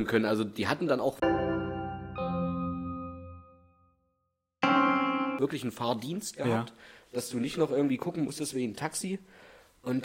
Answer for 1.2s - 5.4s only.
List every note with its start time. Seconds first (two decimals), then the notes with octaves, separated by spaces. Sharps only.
1.22 C2 F#2 E4 G4 C5 G5 F6 A6
2.16 F2 C4 D#6
4.63 C4 C#4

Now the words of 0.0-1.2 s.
können. Also die hatten dann auch